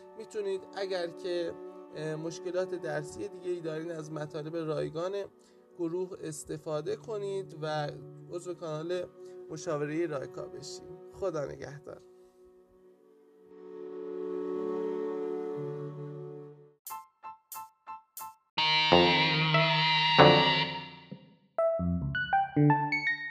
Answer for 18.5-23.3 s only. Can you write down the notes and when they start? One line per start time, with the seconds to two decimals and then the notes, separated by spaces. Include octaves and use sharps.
18.58 D#3
18.92 F2
19.54 E5
20.19 F2 D3 F#3
21.58 E5
21.79 F2
22.02 C#2
22.15 F#6
22.33 G5
22.57 D3
22.70 A5
22.92 C#7
23.07 A#6